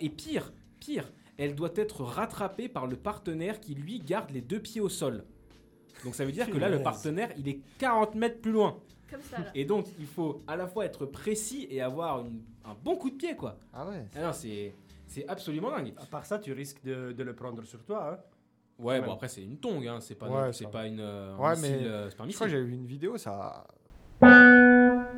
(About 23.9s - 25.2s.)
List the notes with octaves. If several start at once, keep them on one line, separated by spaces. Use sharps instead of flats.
B3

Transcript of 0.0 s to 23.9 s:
Et pire, pire, elle doit être rattrapée par le partenaire qui lui garde les deux pieds au sol. Donc ça veut dire que là, le partenaire, il est 40 mètres plus loin. Comme ça, là. Et donc, il faut à la fois être précis et avoir une- un bon coup de pied, quoi. Ah ouais. Ah non, c'est c'est absolument dingue. À part ça, tu risques de, de le prendre sur toi. Hein. Ouais, Ouais. bon après c'est une tongue, hein. c'est pas, Ouais, c'est ça pas une, euh, un Ouais, missile, mais euh, c'est pas un Je crois que j'avais vu une vidéo, ça,